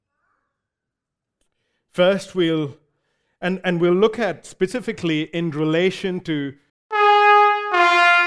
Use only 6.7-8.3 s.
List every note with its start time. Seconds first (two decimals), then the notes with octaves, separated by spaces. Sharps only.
6.93 G#4
7.73 F4